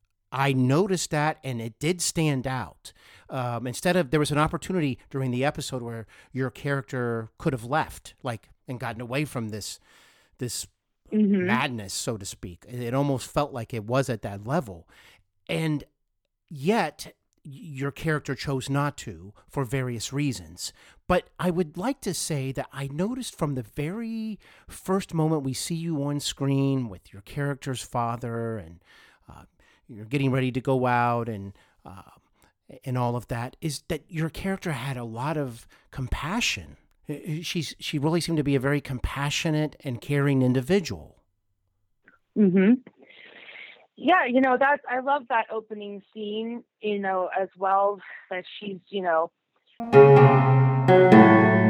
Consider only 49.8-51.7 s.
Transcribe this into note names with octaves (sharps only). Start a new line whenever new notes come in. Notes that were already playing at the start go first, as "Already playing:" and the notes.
Already playing: A#3
C#3 C#4
C3 C4
F#3
A2 A3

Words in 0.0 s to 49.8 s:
I noticed that and it did stand out. Um, instead of, there was an opportunity during the episode where your character could have left, like, and gotten away from this, this Mm-hmm. madness, so to speak. It almost felt like it was at that level. And yet, your character chose not to for various reasons. But I would like to say that I noticed from the very first moment we see you on screen with your character's father and you're getting ready to go out and uh, and all of that is that your character had a lot of compassion. She's she really seemed to be a very compassionate and caring individual. hmm Yeah, you know that I love that opening scene. You know, as well that she's you know